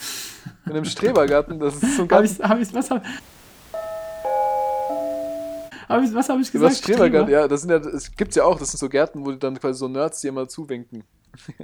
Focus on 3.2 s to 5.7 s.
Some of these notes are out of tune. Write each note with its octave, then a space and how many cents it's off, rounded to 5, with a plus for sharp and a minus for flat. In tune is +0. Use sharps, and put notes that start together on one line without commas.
E5 -30 G#5 +25
C5 +5 D#5 -45 G#5 +0
D4 +0 E5 +0